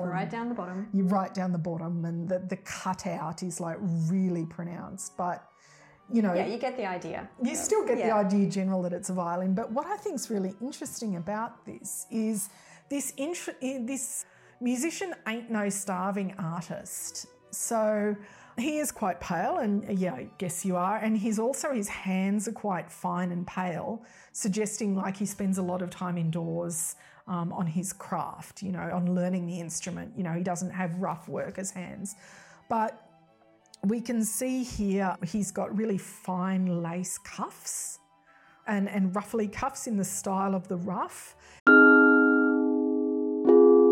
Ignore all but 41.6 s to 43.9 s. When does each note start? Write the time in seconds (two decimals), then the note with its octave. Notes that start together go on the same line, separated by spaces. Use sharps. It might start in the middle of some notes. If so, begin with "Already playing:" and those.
41.67 C4 D#4 G#4 F6
43.45 C4 F4 G#4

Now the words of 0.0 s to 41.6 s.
Right down the bottom. you right down the bottom and the, the cutout is like really pronounced but you know Yeah, you get the idea. you still get the Yeah. idea general that it's a violin but what i think is really interesting about this is this eh, this musician ain't no starving artist so he is quite pale and uh, yeah i guess you are and he's also his hands are quite fine and pale suggesting like he spends a lot of time indoors um, on his craft you know on learning the instrument you know he doesn't have rough workers hands but we can see here he's got really fine lace cuffs and, and ruffly cuffs in the style of the ruff.